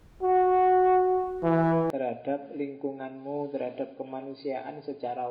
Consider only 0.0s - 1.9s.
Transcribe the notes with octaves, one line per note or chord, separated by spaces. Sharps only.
F#4
E3